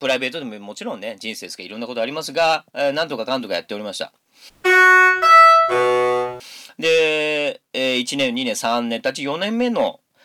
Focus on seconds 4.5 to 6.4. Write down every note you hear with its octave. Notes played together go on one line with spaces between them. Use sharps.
F#4
E5
B2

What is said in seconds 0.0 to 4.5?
プライベートでももちろんね、人生ですけどいろんなことありますが、えー、なんとかかんとかやっておりました。